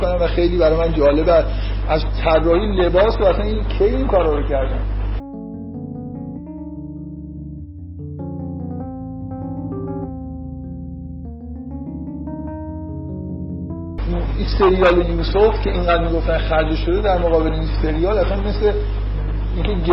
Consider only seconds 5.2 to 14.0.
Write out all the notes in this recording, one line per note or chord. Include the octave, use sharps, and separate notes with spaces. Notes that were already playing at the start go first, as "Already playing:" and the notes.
Already playing: G#1 C#4
F3 A3
F#2 A#3
D3 B3
G#1 B3
F3 C#4
D2 D4
D#4
D2 D4
D3
F3
D2
D2
F2
F2
D3
F3 C#4
F2 C4
F2 B3
B3
A1 C4
A1
G2
C4
E3 C#4
D4
A1
G4
A1
C#4
D#2 C4
D#2
C#3
F3 A#3
D#2
D#2
D2 A#3
D2 B3
C4
D3 C#4
F3 D#4
D2 D4
D2 D#4
F2 D#4
F2
C#3
F#3
F2
F2
G1 E4